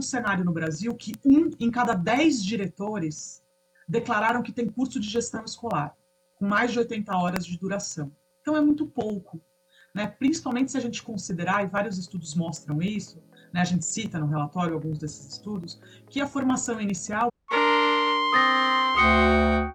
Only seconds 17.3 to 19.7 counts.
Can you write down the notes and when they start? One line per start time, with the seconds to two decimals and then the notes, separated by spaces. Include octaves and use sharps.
17.51 D4 A#4 C6
18.32 C4 D#6 A6 A#6
18.96 D2 F#4 G5 D#6 C#7